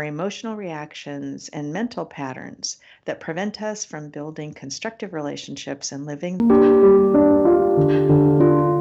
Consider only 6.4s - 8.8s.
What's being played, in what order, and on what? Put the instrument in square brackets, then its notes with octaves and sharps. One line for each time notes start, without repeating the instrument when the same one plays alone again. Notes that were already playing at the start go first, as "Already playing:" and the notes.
Already playing: [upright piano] A#3
[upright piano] D4 [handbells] G4
[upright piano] G3
D4
F4
D3
D3
[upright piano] D4 [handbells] F4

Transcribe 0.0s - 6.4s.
emotional reactions and mental patterns that prevent us from building constructive relationships and living